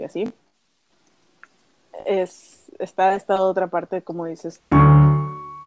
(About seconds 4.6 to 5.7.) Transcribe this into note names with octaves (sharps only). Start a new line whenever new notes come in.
D2 D3 F#3 C#6